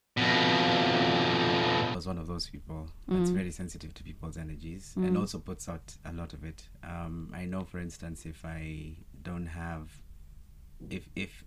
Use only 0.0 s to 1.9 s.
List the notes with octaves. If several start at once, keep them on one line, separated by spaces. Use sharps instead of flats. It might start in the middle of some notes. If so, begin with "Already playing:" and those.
F2 B2